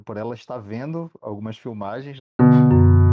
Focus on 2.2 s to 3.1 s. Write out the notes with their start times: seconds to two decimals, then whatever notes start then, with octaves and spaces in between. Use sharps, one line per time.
2.39 B2 D3
2.71 F#2